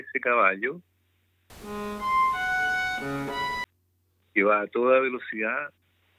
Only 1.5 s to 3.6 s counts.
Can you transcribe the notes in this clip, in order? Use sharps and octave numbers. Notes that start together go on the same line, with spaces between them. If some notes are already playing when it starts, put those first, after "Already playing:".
G#3
C6
F#5
C#3
B5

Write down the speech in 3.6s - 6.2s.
que va a toda velocidad